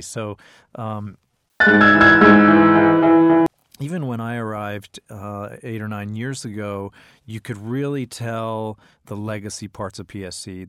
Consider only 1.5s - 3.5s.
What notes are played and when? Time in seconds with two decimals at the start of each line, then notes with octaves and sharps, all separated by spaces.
1.60 F#6 A6
1.67 G#2
1.81 E6 G#6
1.95 E3
2.01 E6 G#6
2.21 G#2 E6 G#6
2.48 E3
2.75 E3
3.03 E3
3.30 E3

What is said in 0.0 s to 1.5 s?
So. Um,